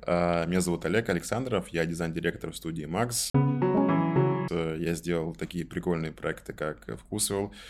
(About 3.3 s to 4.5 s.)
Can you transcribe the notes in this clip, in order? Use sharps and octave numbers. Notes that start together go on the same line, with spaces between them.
C#3 B3
F#3
G#3 C#4
E3
C#3 F#3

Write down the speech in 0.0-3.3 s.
А, Меня зовут Олег Александров, я дизайн-директор в студии Макс.